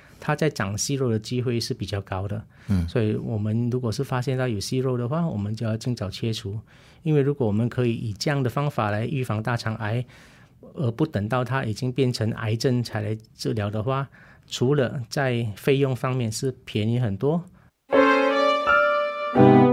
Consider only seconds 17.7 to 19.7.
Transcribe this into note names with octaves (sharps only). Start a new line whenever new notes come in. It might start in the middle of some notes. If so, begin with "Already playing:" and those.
C#4 A4 C5 C#5
D5
D5 E6 F6
G#2 C3 B3 G4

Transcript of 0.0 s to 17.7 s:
他在长息肉的机会是比较高的。嗯，所以我们如果是发现到有息肉的话，我们就要尽早切除。因为如果我们可以以这样的方法来预防大肠癌，而不等到它已经变成癌症才来治疗的话，除了在费用方面是便宜很多，